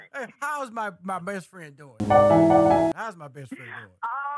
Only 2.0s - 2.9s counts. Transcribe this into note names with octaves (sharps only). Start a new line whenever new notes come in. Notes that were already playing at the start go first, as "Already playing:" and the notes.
Already playing: G#2
D5 F#5
E3 E5 G#5
D5 F#5
F#5
E5 G#5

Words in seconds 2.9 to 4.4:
How's my best friend doing? Uh,